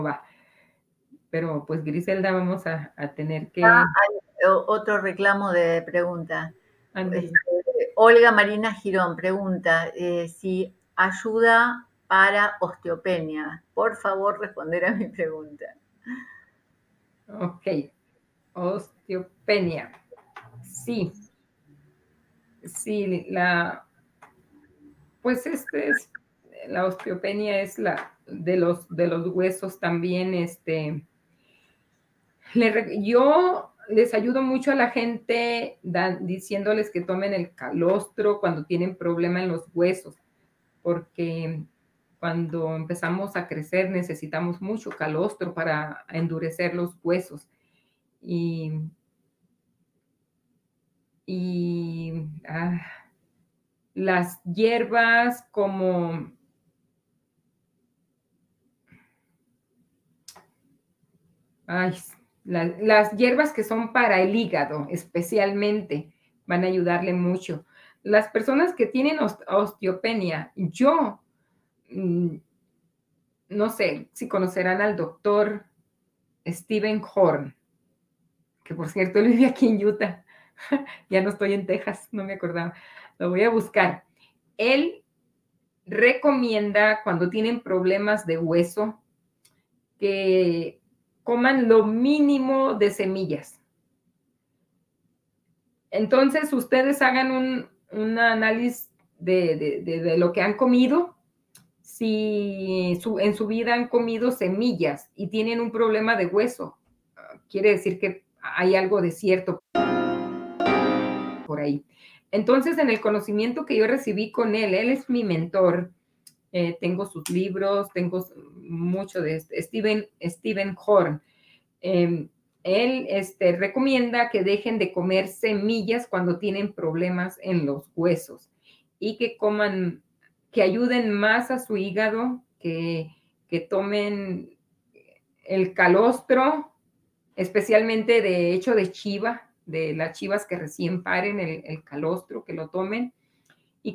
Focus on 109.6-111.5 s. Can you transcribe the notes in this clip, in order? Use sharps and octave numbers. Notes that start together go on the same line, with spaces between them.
B2 G3 C4 D#4 F4 G#4
F4
B2 G3 C4 D#4 G4 G#4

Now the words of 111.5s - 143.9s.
por ahí. Entonces, en el conocimiento que yo recibí con él, él es mi mentor. Eh, tengo sus libros, tengo mucho de Steven, Steven Horn. Em, él este, recomienda que dejen de comer semillas cuando tienen problemas en los huesos y que coman, que ayuden más a su hígado, que, que tomen el calostro, especialmente de hecho de chiva, de las chivas que recién paren el, calostro, que lo tomen y